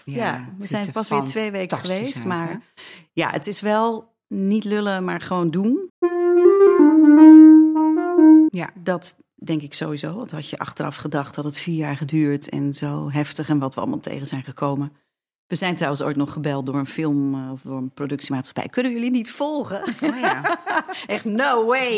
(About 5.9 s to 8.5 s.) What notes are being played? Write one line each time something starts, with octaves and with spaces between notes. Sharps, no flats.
F4
F4
G4
G4
F4
D4
D#4
D4
D#4
D#4
F4
D#4